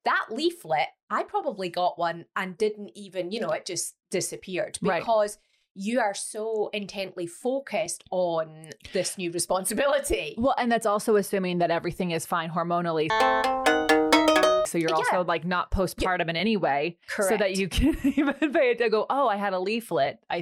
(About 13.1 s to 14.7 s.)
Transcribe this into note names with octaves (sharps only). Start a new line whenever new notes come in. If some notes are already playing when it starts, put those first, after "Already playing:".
Already playing: A3
C4
C4
D#3 F#5
D#3
D#4 E5
D#5
F#3
D#5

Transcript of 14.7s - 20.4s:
So you're yeah. also like not postpartum yeah. in any way. Correct. So that you can even pay it to go, oh, I had a leaflet, I